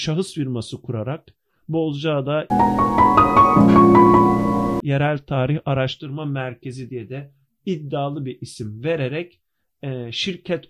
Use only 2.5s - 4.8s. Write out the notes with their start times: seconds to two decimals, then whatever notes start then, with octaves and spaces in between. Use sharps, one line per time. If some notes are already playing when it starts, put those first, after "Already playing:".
Already playing: B2 G#3 B3 F#5 G#5
2.59 A#5
2.79 C#6
2.98 B5
3.17 D#6
3.37 C#6
3.56 A#2 F3 G#3 C#4
3.76 C#6
3.95 B5
4.14 B5